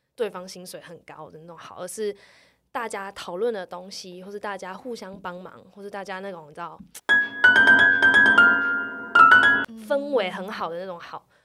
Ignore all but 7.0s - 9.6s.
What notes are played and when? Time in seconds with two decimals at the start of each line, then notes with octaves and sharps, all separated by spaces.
7.09 G#6
7.44 F#6
7.56 G6
7.67 G6
7.79 G#6
8.02 G6
8.14 G#6
8.26 G6
8.38 F6
9.15 F6
9.19 E6
9.31 F#6
9.43 G#6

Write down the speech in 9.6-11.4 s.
氛围很好的那种好。